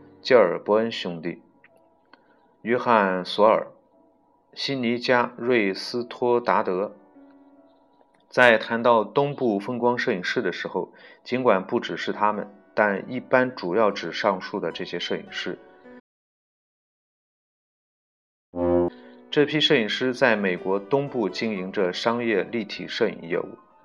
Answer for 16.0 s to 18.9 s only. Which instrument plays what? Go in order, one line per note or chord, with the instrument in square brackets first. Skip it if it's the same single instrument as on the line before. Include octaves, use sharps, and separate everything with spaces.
[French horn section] F2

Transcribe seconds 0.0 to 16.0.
吉尔伯恩兄弟、约翰·索尔、悉尼加·瑞斯托达德。在谈到东部风光摄影师的时候，尽管不只是他们，但一般主要指上述的这些摄影师。